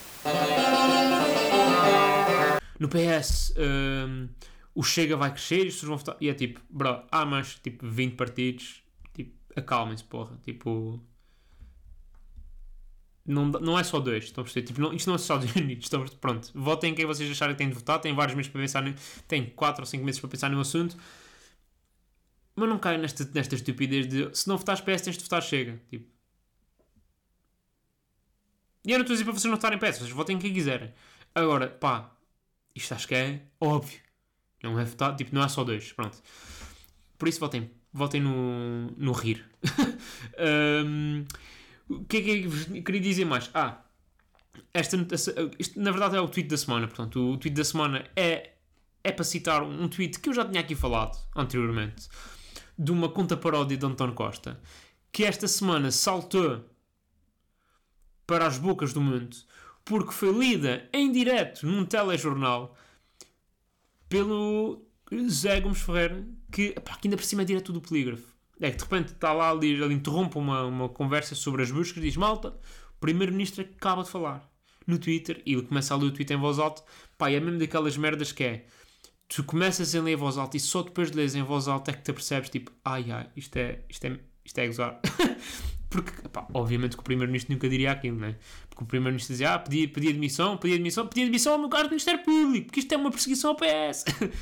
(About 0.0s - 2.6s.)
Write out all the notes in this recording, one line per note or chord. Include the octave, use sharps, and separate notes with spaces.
D3
F3
D3
C4 F4
C4 F4
C4 F4
F4
A3 D4
A3 D4
G3 C4
F3 A3
D3 G3
G3
F3
D3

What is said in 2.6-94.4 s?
no PS, um, o Chega vai crescer e as pessoas vão votar. E é tipo, bro, há mais tipo 20 partidos, tipo, acalmem-se, porra. Tipo, não, não é só dois, estão a perceber? Tipo, não, isto não é só Estados Unidos, estão Pronto, votem quem vocês acharem que têm de votar, têm vários meses para pensar, têm 4 ou 5 meses para pensar no assunto, mas não caiam nesta, nesta estupidez de se não votares PS tens de votar Chega. Tipo. E eu não estou a dizer para vocês não votarem PS, vocês votem quem quiserem. Agora, pá, isto acho que é óbvio. Não é votar, tipo, não é só dois, pronto. Por isso votem, votem no, no rir. um, O que é que eu queria dizer mais? Ah, esta, isto na verdade é o tweet da semana. Portanto, o tweet da semana é, é para citar um tweet que eu já tinha aqui falado anteriormente, de uma conta paródia de António Costa, que esta semana saltou para as bocas do mundo, porque foi lida em direto num telejornal pelo Zé Gomes Ferreira, que, que ainda por cima é direto do polígrafo. É que de repente está lá, ali, ele interrompe uma, uma conversa sobre as buscas e diz: Malta, o Primeiro-Ministro acaba de falar no Twitter e ele começa a ler o Twitter em voz alta. Pá, é mesmo daquelas merdas que é. Tu começas a ler em voz alta e só depois de ler em voz alta é que te apercebes, tipo, ai ai, isto é, isto é, isto é gozar. Porque, pá, obviamente que o Primeiro-Ministro nunca diria aquilo, né? Porque o Primeiro-Ministro dizia, ah, pedi, pedi admissão, pedi admissão, pedi admissão ao meu cargo do Ministério Público, porque isto é uma perseguição ao PS.